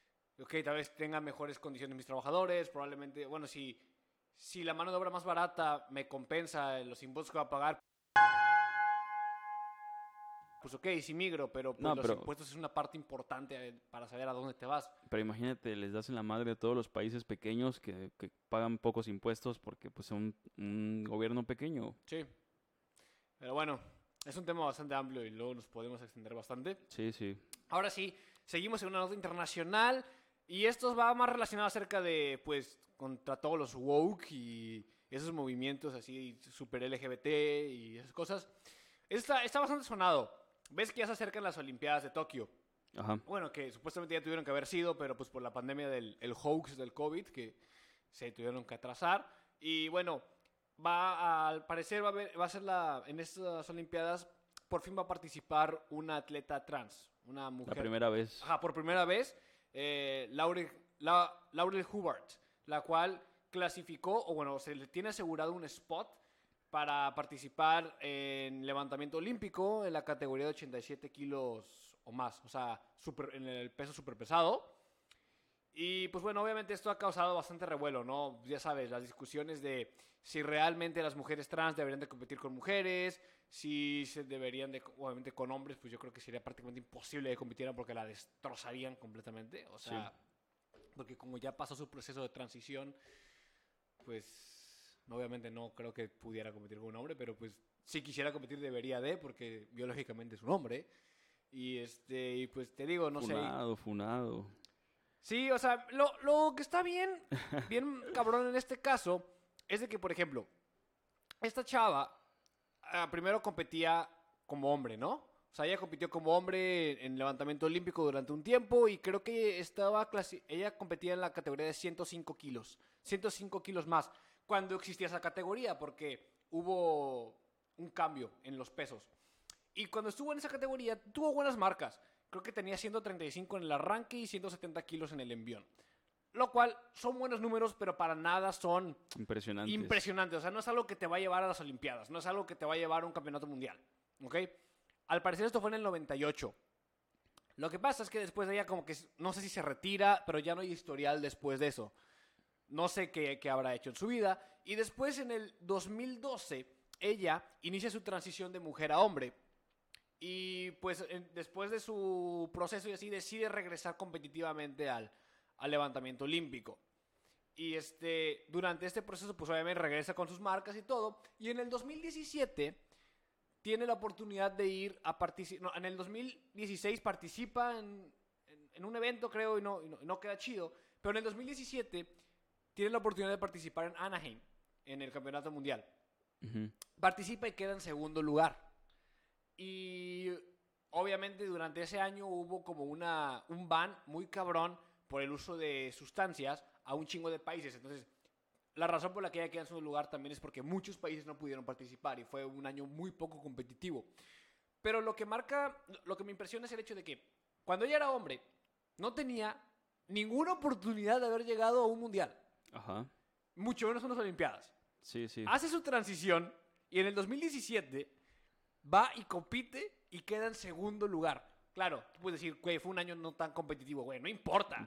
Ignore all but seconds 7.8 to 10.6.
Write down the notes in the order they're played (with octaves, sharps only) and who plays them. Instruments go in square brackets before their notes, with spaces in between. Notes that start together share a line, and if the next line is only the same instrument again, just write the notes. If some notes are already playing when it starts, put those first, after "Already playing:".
[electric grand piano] G#5 C6 F#6 G#6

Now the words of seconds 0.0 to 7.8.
ok, tal vez tenga mejores condiciones mis trabajadores, probablemente, bueno, si, si la mano de obra más barata me compensa los impuestos que va a pagar,